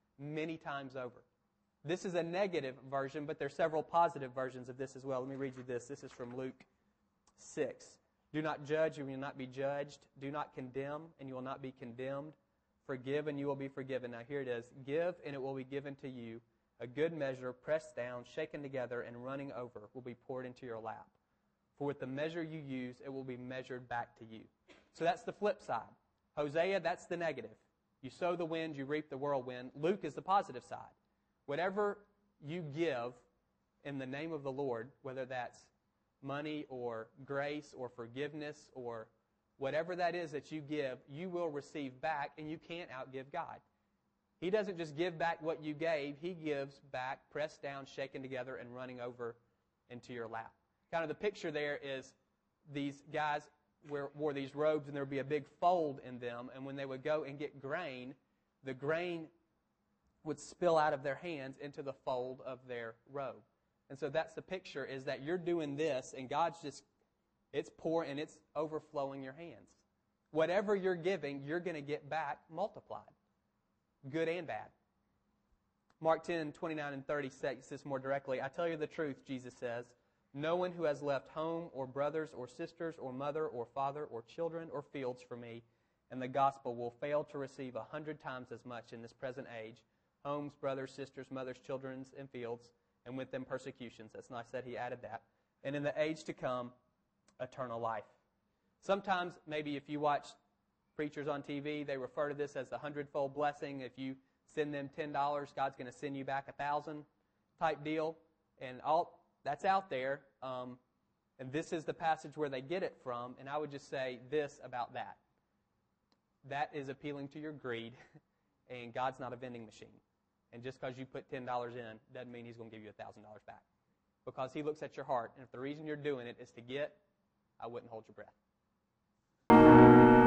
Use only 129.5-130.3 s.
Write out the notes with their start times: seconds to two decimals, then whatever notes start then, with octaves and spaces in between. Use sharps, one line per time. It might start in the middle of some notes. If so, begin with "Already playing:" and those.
Already playing: B2 A#3 D#4 F#4
129.66 B2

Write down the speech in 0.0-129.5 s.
many times over. This is a negative version, but there are several positive versions of this as well. Let me read you this. This is from Luke 6. Do not judge, and you will not be judged. Do not condemn, and you will not be condemned. Forgive, and you will be forgiven. Now, here it is Give, and it will be given to you. A good measure, pressed down, shaken together, and running over, will be poured into your lap. For with the measure you use, it will be measured back to you. So that's the flip side. Hosea, that's the negative. You sow the wind, you reap the whirlwind. Luke is the positive side. Whatever you give in the name of the Lord, whether that's money or grace or forgiveness or whatever that is that you give, you will receive back, and you can't outgive God. He doesn't just give back what you gave, He gives back, pressed down, shaken together, and running over into your lap. Kind of the picture there is these guys wore these robes and there would be a big fold in them, and when they would go and get grain, the grain would spill out of their hands into the fold of their robe. And so that's the picture is that you're doing this and God's just, it's pouring and it's overflowing your hands. Whatever you're giving, you're going to get back multiplied. Good and bad. Mark 10, 29 and 30 says this more directly. I tell you the truth, Jesus says. No one who has left home or brothers or sisters or mother or father or children or fields for me and the gospel will fail to receive a hundred times as much in this present age homes, brothers, sisters, mothers, children, and fields, and with them persecutions. That's nice that he added that. And in the age to come, eternal life. Sometimes, maybe if you watch preachers on TV, they refer to this as the hundredfold blessing. If you send them $10, God's going to send you back a thousand type deal. And all that's out there. Um, and this is the passage where they get it from. And I would just say this about that. That is appealing to your greed, and God's not a vending machine. And just because you put $10 in doesn't mean He's going to give you $1,000 back. Because He looks at your heart. And if the reason you're doing it is to get, I wouldn't hold your breath.